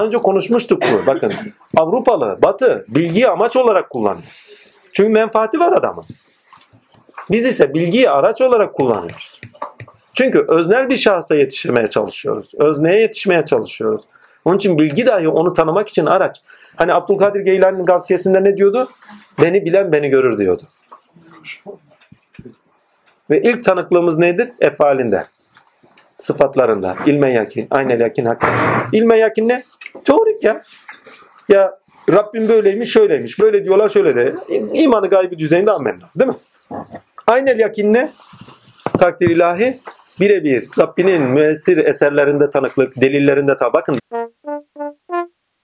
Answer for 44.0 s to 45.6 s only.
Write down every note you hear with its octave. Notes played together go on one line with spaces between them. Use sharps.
A#3
D4
D4
F4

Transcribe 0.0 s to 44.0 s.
önce konuşmuştuk bu. Bakın Avrupalı, Batı bilgiyi amaç olarak kullanıyor. Çünkü menfaati var adamın. Biz ise bilgiyi araç olarak kullanıyoruz. Çünkü öznel bir şahsa yetişmeye çalışıyoruz. Özneye yetişmeye çalışıyoruz. Onun için bilgi dahi onu tanımak için araç. Hani Abdülkadir Geylani'nin gavsiyesinde ne diyordu? Beni bilen beni görür diyordu. Ve ilk tanıklığımız nedir? Efalinde. Sıfatlarında. İlme yakin. Aynel yakin hakkı. İlme yakin ne? Teorik ya. Ya Rabbim böyleymiş şöyleymiş. Böyle diyorlar şöyle de. İmanı gaybi düzeyinde amenna. Değil mi? Aynel yakin ne? Takdir ilahi birebir Rabbinin müessir eserlerinde tanıklık, delillerinde tanıklık. Bakın